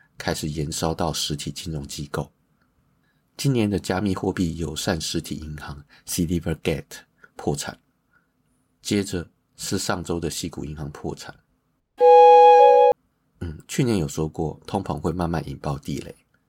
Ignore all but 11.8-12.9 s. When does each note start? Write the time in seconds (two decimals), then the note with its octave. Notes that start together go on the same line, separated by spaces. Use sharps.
12.00 B4 G#5
12.59 C#5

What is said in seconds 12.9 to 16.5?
嗯，去年有说过通膨会慢慢引爆地雷，